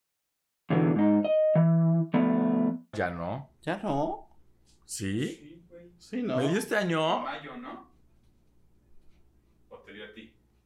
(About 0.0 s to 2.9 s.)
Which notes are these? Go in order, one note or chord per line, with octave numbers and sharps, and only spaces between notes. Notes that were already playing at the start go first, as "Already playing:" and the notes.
E2 B2 D3 E3
G#2 D#4
D#5
E3
F3 A3 B3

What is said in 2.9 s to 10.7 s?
ya no. Ya no. ¿Sí? Sí, güey. Sí, no. ¿Me dio este año? Mayo, ¿no? ¿O te dio a ti?